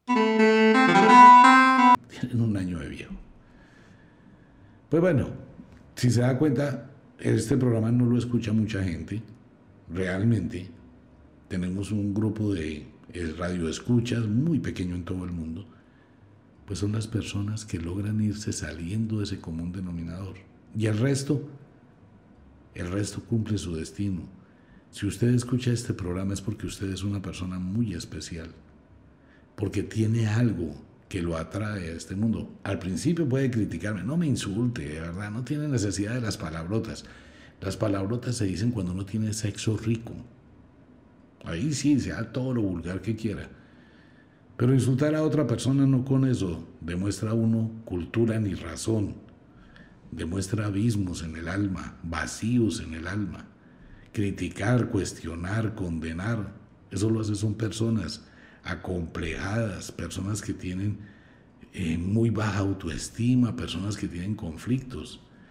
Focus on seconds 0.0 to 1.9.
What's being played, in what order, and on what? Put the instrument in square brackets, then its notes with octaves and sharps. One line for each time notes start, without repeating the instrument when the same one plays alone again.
[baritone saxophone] B3
A3
A3
C4
F3
G3
A3
B3
C4
B3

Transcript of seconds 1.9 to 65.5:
Tienen un año de viejo. Pues bueno, si se da cuenta, este programa no lo escucha mucha gente. Realmente tenemos un grupo de radioescuchas muy pequeño en todo el mundo. Pues son las personas que logran irse saliendo de ese común denominador. Y el resto, el resto cumple su destino si usted escucha este programa es porque usted es una persona muy especial, porque tiene algo que lo atrae a este mundo. Al principio puede criticarme, no me insulte, de verdad, no tiene necesidad de las palabrotas. Las palabrotas se dicen cuando uno tiene sexo rico. Ahí sí, sea todo lo vulgar que quiera. Pero insultar a otra persona no con eso demuestra uno cultura ni razón. Demuestra abismos en el alma, vacíos en el alma criticar, cuestionar, condenar. Eso lo hace son personas acomplejadas, personas que tienen eh, muy baja autoestima, personas que tienen conflictos.